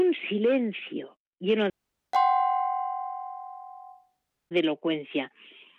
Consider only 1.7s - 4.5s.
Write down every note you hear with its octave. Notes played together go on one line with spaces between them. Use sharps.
F#5 G5 C6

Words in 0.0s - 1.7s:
un silencio lleno